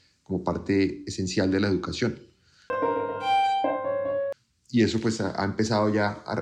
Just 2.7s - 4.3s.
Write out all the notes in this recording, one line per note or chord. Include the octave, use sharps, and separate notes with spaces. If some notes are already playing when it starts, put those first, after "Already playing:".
Already playing: B4 C5
A#4
A#4
A#4
G5
C5
C#5
C#5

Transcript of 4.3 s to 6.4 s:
y eso pues ha, empezado ya,